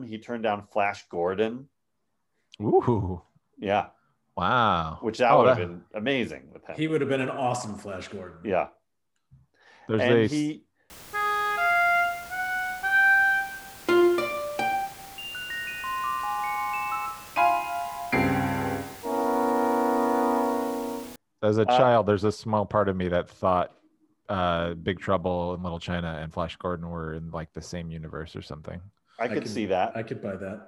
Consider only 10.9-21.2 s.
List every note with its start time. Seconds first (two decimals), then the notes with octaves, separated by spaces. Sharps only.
11.14 G#4
11.57 F5
12.31 F#5
12.83 G5
13.89 F4
14.18 D5
14.59 G5
15.18 F7
15.35 F#6
15.50 A#6
15.67 D#7
15.84 C6
16.04 D6
16.23 G#5
16.44 C#7
16.58 C6
16.73 E7
16.92 E6
17.36 F5 G#5 B5 C6 D#7
18.12 C#2 G2 C4 C7 D7
19.05 B3 C#4 E4 A#4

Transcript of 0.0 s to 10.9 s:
He turned down Flash Gordon. Ooh. Yeah, Wow. which that Oh, would have that- been amazing with him. He would have been an awesome Flash Gordon. yeah, There's and a he